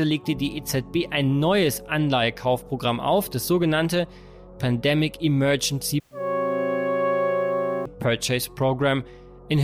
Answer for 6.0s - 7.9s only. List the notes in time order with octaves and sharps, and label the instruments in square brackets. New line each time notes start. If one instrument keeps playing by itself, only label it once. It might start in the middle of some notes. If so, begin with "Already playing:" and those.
[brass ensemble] C3 F#3 C4 C#5